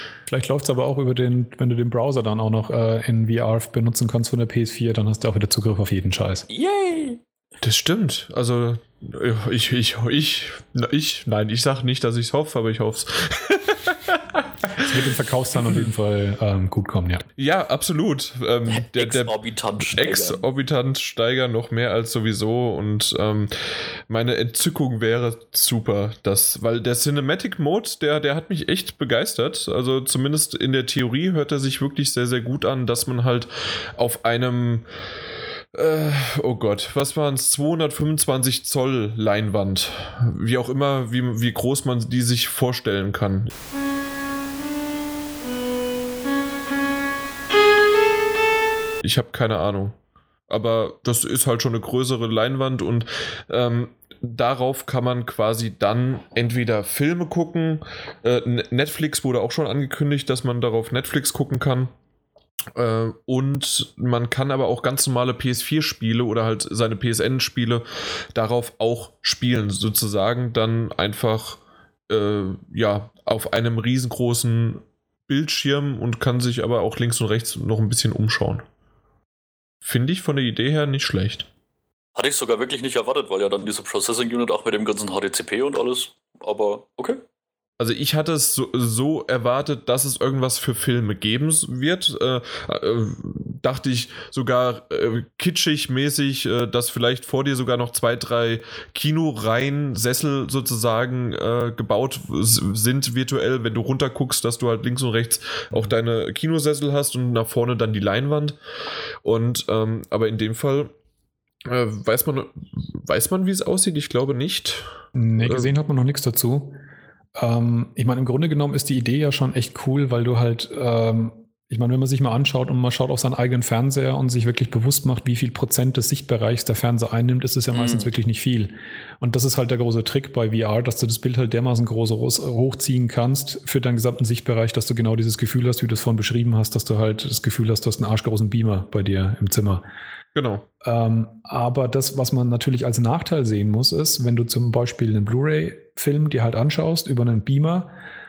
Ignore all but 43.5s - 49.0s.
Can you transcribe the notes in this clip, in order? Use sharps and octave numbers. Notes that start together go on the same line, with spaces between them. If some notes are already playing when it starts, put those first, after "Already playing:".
C#4
D4
B3
C#4
C#4
G#4
A4
A4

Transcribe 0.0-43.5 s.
Vielleicht läuft es aber auch über den, wenn du den Browser dann auch noch äh, in VR benutzen kannst von der PS4, dann hast du auch wieder Zugriff auf jeden Scheiß. Yay! Das stimmt. Also ich, ich, ich, ich, nein, ich sage nicht, dass ich es hoffe, aber ich hoffe es. Es wird den Verkaufszahlen auf jeden Fall ähm, gut kommen, ja. Ja, absolut. Ähm, der, exorbitant steigern. Exorbitant steigern noch mehr als sowieso und ähm, meine Entzückung wäre super, das, weil der Cinematic Mode, der, der hat mich echt begeistert. Also zumindest in der Theorie hört er sich wirklich sehr, sehr gut an, dass man halt auf einem äh, oh Gott, was waren es? 225 Zoll Leinwand. Wie auch immer, wie, wie groß man die sich vorstellen kann.